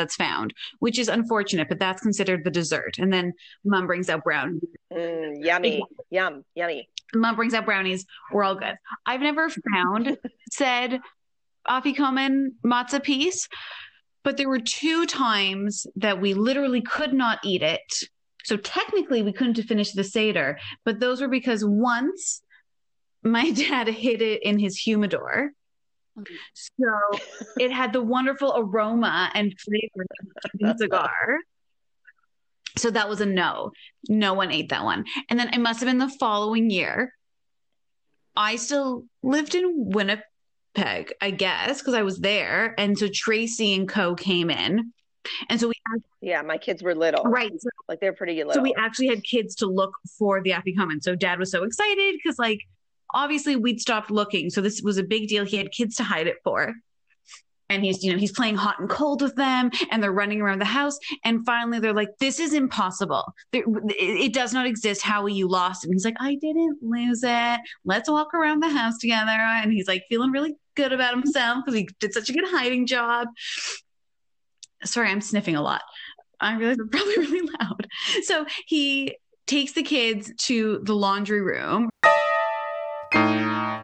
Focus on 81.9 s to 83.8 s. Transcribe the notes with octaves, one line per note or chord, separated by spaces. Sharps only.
D5 E5 A5 D#6 A#6
A2 D#4 C7 D#7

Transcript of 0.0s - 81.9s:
that's found, which is unfortunate, but that's considered the dessert. And then mom brings out brown. Mm, yummy yum yummy Mom brings out brownies. We're all good. I've never found said afikomen matzah piece, but there were two times that we literally could not eat it. So technically, we couldn't have finished the seder, but those were because once my dad hid it in his humidor. So it had the wonderful aroma and flavor of a cigar. So that was a no. No one ate that one. And then it must have been the following year. I still lived in Winnipeg, I guess, because I was there. And so Tracy and Co came in. And so we yeah my kids were little right. So, like they're pretty little so we actually had kids to look for the afikomen. So dad was so excited because like obviously we'd stopped looking. So this was a big deal. He had kids to hide it for. And he's, you know, he's playing hot and cold with them and they're running around the house. And finally they're like, this is impossible. It does not exist. How you lost? And he's like, I didn't lose it. Let's walk around the house together. And he's like feeling really good about himself because he did such a good hiding job. Sorry, I'm sniffing a lot. I realize I'm really, probably really loud. So he takes the kids to the laundry room